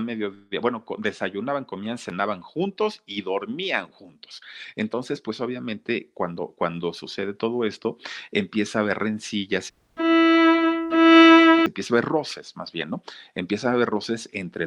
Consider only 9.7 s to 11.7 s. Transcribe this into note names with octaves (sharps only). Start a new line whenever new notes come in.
E4
E4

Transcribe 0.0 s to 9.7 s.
mediodía, bueno, desayunaban, comían, cenaban juntos y dormían juntos. Entonces, pues obviamente cuando, cuando sucede todo esto, empieza a haber rencillas,